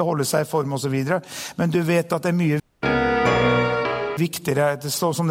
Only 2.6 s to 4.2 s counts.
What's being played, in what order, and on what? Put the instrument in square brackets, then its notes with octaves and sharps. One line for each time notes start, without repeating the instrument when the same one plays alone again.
[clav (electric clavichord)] C#2 G#5 [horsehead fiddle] B3 [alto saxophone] A#4
[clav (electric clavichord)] B1 G#4 [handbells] D5 C#6 D7
[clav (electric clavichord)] E4 [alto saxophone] G#4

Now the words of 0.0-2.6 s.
å holde seg i form osv. Men du vet at det er mye